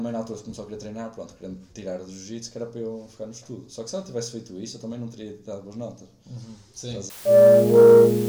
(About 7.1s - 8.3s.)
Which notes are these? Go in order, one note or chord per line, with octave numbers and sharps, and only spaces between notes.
A#2 G#3 D5
A#4